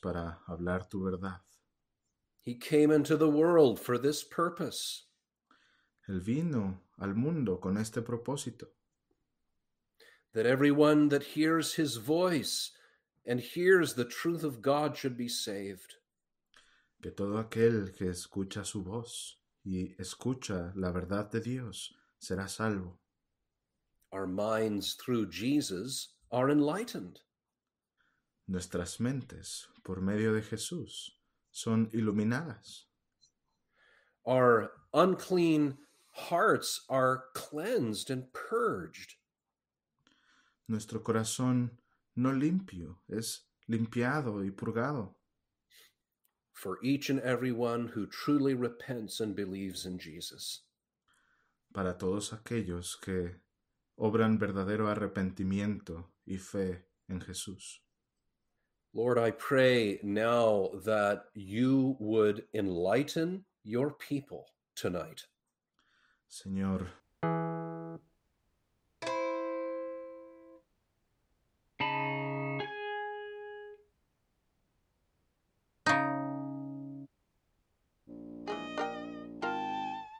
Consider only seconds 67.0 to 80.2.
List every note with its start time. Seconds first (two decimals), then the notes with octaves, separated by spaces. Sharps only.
67.23 E3 G#4
69.02 E4 C5
71.80 C#3 D#4 A5 B5
72.60 G#4 G#5
75.86 C#3 D#4
78.08 A#1
78.47 E3 G#3 G#4 D#5
78.78 D4 A#4 G5
79.42 G#1 F4 A#4 F5 G5 A5